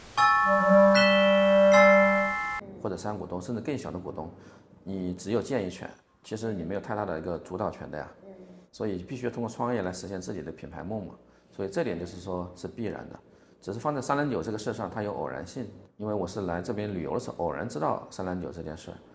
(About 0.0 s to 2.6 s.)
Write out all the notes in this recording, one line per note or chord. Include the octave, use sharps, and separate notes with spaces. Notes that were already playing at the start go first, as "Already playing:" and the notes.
G#5 C#6 E6 A6
G3
F#3
G3
F#6 B6 E7 G7
G#5 C6 E6 A6 C7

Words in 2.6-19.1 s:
或者三股东，甚至更小的股东，你只有建议权，其实你没有太大的一个主导权的呀，所以必须要通过创业来实现自己的品牌梦嘛，所以这点就是说是必然的。只是放在三兰酒这个事上，它有偶然性，因为我是来这边旅游的时候偶然知道三兰酒这件事。